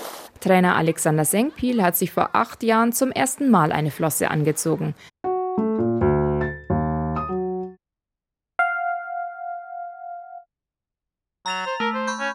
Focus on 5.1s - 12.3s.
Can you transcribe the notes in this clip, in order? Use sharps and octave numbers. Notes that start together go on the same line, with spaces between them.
F#4
A3
A#2
D2
A6
D#2
D#6
F#3
F5 F#5
F#3 A#5 A6 F7
C5
A3 A#4
C5
B5 C#6 G6
C#4